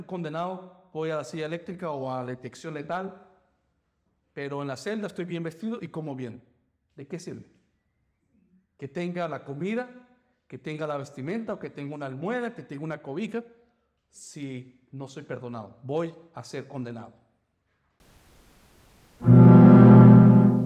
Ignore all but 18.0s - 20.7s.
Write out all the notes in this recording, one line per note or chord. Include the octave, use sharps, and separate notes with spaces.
B2 F3 G3 G#3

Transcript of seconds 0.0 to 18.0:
condenado, voy a la silla eléctrica o a la detección letal, pero en la celda estoy bien vestido y como bien. ¿De qué sirve? Que tenga la comida, que tenga la vestimenta, o que tenga una almohada, que tenga una cobija, si no soy perdonado. Voy a ser condenado.